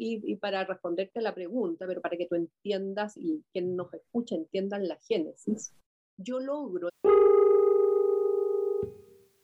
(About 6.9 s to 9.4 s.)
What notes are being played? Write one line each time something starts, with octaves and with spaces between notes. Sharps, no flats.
G4 G#4 A#4 D#6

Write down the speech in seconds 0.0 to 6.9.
y, para responderte a la pregunta, pero para que tú entiendas y quien nos escucha entiendan la génesis, yo logro